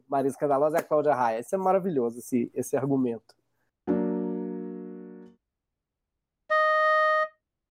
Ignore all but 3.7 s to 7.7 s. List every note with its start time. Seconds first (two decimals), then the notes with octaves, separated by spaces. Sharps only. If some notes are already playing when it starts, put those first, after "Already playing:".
3.87 F#3 A#3 D4
6.50 D#5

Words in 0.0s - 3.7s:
Maria Escandalosa é a Cláudia Raia. Isso é maravilhoso, esse, esse argumento.